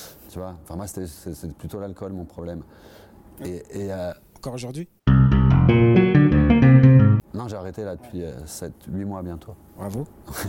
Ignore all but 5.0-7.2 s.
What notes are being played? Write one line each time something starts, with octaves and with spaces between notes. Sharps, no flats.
C2
C2
F1
A#2
F#3
D3
D2
A#3
C3
C3
G#2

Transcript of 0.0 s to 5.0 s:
tu vois. Enfin moi, c'est plutôt l'alcool, mon problème. Et, euh, Encore aujourd'hui?